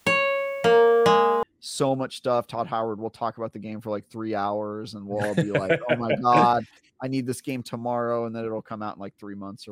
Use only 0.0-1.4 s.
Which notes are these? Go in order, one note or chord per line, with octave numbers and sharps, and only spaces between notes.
C#5
A#3
G#3